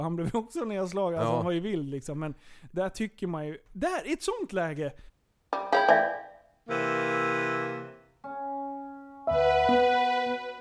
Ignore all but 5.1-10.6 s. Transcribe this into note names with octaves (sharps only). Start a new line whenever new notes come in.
G3
E4 G#4 C#5 F5 G5 B5
E3 D5 E5 F5
C3 E3 A#3
C#4
D2 B3 B4 E5
B3 F#4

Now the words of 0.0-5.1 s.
Han blev också nedslagen. Alltså han var ju vild liksom. Men där tycker man ju... Där, i ett sånt läge,